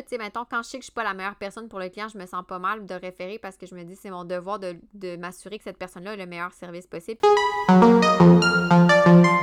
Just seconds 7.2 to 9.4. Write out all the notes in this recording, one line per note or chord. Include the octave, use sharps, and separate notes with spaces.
G#4
B5
F#3
A#3
D#5
F2
F6
F3
D5
F3
C6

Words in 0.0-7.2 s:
Tu sais, mettons, quand je sais que je suis pas la meilleure personne pour le client, je me sens pas mal de référer parce que je me dis, c'est mon devoir de, m'assurer que cette personne-là a le meilleur service possible.